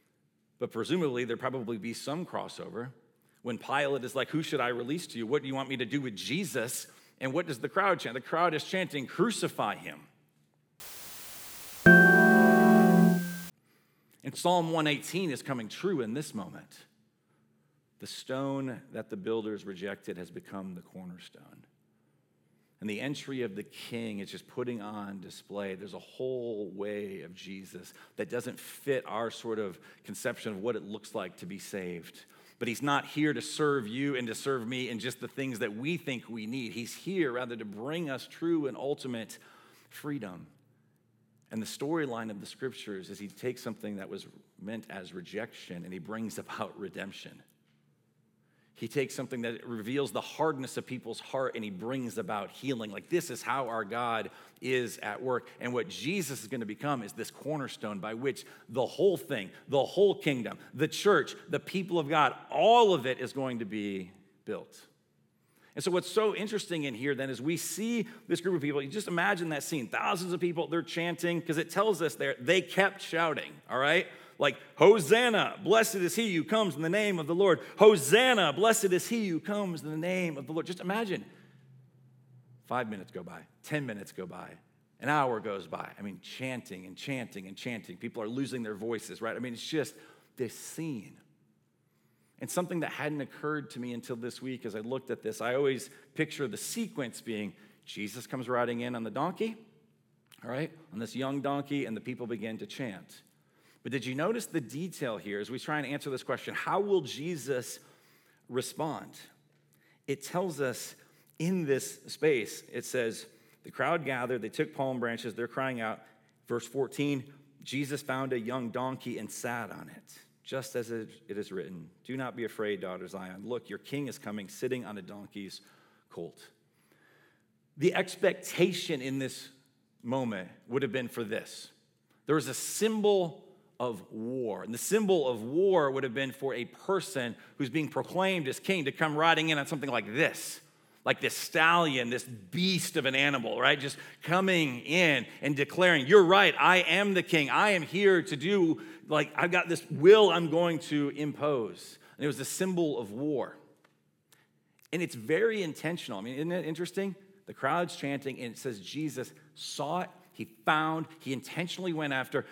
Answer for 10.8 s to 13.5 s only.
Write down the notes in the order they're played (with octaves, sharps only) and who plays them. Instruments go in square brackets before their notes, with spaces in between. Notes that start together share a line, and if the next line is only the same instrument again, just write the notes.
[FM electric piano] F3 [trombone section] G3 E4 F#4 [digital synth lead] A3 [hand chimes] G6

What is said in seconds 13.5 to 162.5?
And Psalm 118 is coming true in this moment. The stone that the builders rejected has become the cornerstone. And the entry of the king is just putting on display. There's a whole way of Jesus that doesn't fit our sort of conception of what it looks like to be saved. But he's not here to serve you and to serve me in just the things that we think we need. He's here rather to bring us true and ultimate freedom. And the storyline of the scriptures is he takes something that was meant as rejection and he brings about redemption. He takes something that reveals the hardness of people's heart and he brings about healing. Like, this is how our God is at work. And what Jesus is going to become is this cornerstone by which the whole thing, the whole kingdom, the church, the people of God, all of it is going to be built. And so, what's so interesting in here then is we see this group of people. You just imagine that scene thousands of people, they're chanting because it tells us there, they kept shouting, all right? Like Hosanna, blessed is he who comes in the name of the Lord. Hosanna, blessed is he who comes in the name of the Lord. Just imagine five minutes go by, 10 minutes go by, an hour goes by. I mean, chanting and chanting and chanting. People are losing their voices, right? I mean, it's just this scene. And something that hadn't occurred to me until this week as I looked at this, I always picture the sequence being Jesus comes riding in on the donkey, all right, on this young donkey, and the people begin to chant. But did you notice the detail here as we try and answer this question? How will Jesus respond? It tells us in this space, it says, the crowd gathered, they took palm branches, they're crying out. Verse 14, Jesus found a young donkey and sat on it, just as it is written Do not be afraid, daughter Zion. Look, your king is coming, sitting on a donkey's colt. The expectation in this moment would have been for this there was a symbol of war. And the symbol of war would have been for a person who's being proclaimed as king to come riding in on something like this, like this stallion, this beast of an animal, right? Just coming in and declaring, You're right, I am the king. I am here to do, like, I've got this will I'm going to impose. And it was a symbol of war. And it's very intentional. I mean, isn't it interesting? The crowd's chanting, and it says Jesus saw it he found, he intentionally went after